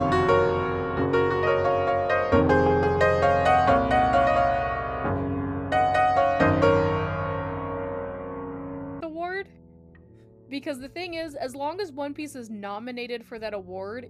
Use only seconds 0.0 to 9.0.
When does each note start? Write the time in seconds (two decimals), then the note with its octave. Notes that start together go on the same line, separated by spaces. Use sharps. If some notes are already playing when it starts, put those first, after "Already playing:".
Already playing: F#1 F2 C3 D#3 C#5 F5
0.12 F#4
0.28 A#4 C#5
0.97 F#1 F#2 C#3 F#4
1.13 F#4 A#4
1.30 F#4
1.43 D#5
1.47 A#4 C#5
1.64 C#5 F5
1.87 C#5 F5
2.09 C5 D#5
2.32 F1 F2 C3 D#3 A#4 C#5
2.49 G#4 C5
2.66 G#4
2.83 G#4
3.01 C5 D#5
3.22 C#5 F5
3.45 D#5 F#5
3.67 C2 A#2 C#5 F5
3.91 D#5 F#5
4.13 C#5 F5
4.27 D#5
4.36 C#5 F5
5.04 G#1 F#2 C#3
5.72 D#5 F#5
5.94 D#5 F#5
6.16 C#5 F5
6.40 G#1 F#2 D#3 C5 D#5
6.62 A#4 C#5